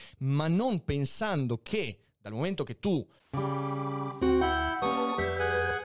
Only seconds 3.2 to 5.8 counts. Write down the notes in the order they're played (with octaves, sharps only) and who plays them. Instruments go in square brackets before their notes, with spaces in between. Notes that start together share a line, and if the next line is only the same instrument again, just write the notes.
[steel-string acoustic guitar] C#3 G3 [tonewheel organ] G5 B5 D6
[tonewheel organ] D2 G5 [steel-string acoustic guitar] C4 F#4
[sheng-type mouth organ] E4 G6 [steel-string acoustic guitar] F#5
[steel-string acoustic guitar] G3 A#3 C#4 [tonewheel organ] B4 A5 [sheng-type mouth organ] C#6 D#6
[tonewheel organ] F2 B4 G6 [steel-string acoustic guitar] G3 [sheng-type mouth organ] E5
[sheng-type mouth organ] G#4 F#5 G#5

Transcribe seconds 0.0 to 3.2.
ma non pensando che dal momento che tu